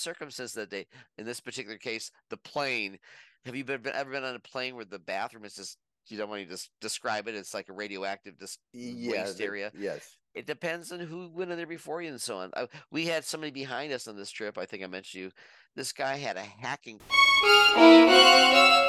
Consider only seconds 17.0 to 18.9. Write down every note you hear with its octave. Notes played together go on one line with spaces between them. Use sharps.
C#6
G#4 F6
A#3 E4 A#4 B4
C4 F#4 C5 F5 C#6 F#6
C#5 F5 E6